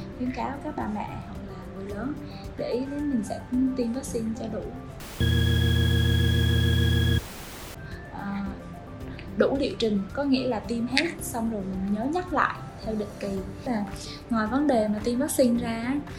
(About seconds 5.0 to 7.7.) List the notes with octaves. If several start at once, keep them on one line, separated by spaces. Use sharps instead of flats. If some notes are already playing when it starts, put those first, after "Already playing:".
E2 A#2 G#6